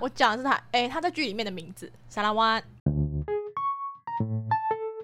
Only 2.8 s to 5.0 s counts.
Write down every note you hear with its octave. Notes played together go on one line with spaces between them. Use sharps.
D2
G#4
C#6
A#5
A2
A5
A4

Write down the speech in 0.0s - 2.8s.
我讲的是他，哎，他在剧里面的名字萨拉瓦。